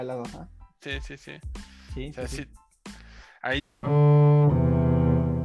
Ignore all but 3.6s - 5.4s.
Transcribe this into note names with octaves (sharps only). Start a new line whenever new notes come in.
D3
E2 C3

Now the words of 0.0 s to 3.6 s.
lado. Sí, sí, sí. sí, Ahí